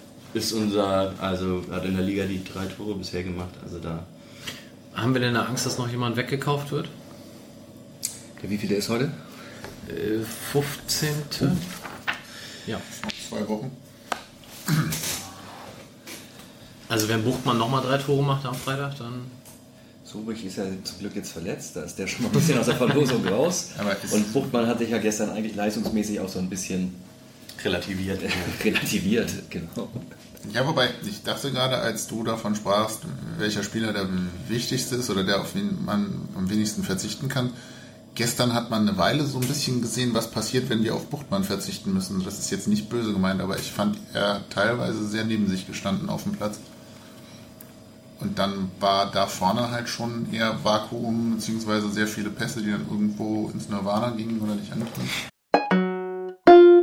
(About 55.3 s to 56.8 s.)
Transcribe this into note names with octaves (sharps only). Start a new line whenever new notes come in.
G#5
F#3
F4